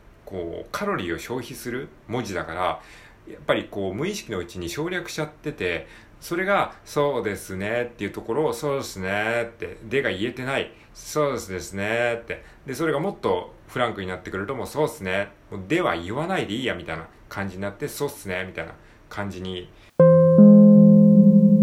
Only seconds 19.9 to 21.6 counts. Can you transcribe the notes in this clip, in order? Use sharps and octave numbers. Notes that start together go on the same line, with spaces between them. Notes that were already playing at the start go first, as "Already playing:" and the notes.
E3 C5
G#3
E3
G3